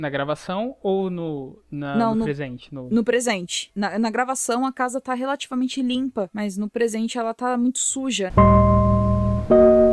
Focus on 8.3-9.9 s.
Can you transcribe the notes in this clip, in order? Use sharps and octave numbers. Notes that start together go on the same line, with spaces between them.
C#2 A2 G3 D#5 C6
A#3 F#4 D#5